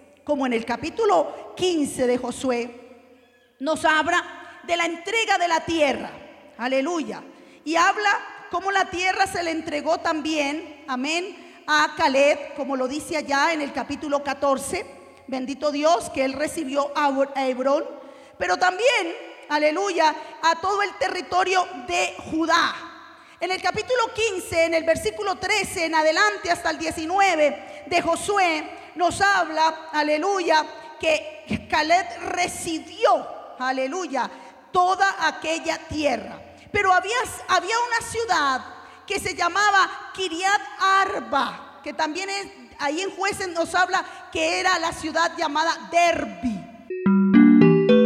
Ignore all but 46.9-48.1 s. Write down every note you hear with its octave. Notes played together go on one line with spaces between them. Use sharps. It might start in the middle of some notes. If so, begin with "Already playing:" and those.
Already playing: F#4
G3
A#3 D4
E3 G4
A3 B4